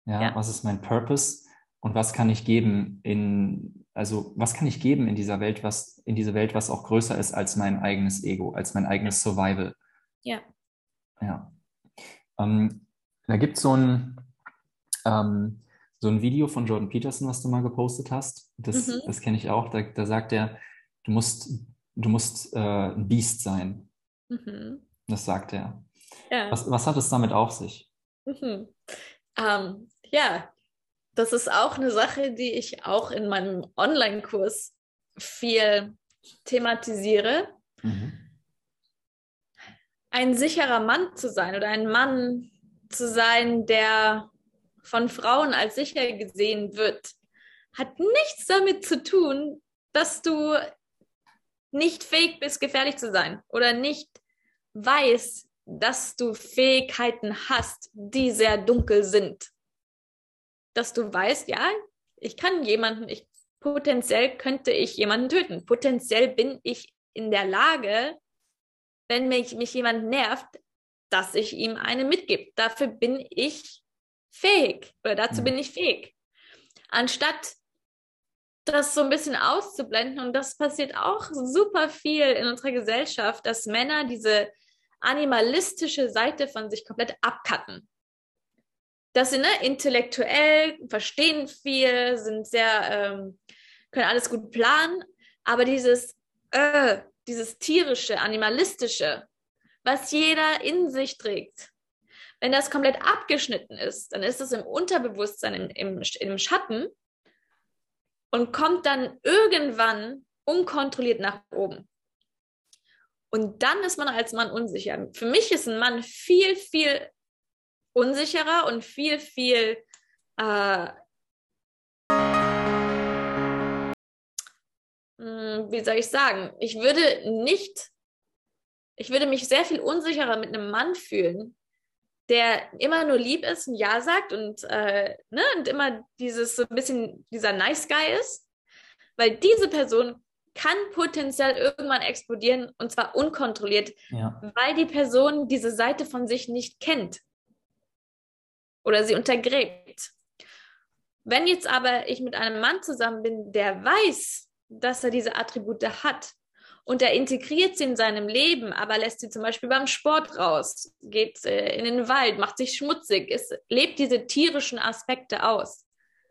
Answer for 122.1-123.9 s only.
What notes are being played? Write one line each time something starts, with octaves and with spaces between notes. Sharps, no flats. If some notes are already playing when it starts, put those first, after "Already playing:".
Already playing: G#3 C#4 C#5 D#5 A#5 D#6
C#2
D#5 D#6
C#3
G#3
C#4
C#2
C#3
G#3